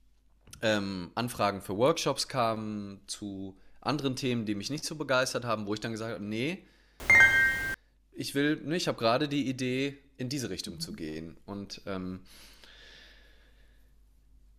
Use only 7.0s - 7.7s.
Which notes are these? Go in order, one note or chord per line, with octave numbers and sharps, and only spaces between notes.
C7
A#6
G6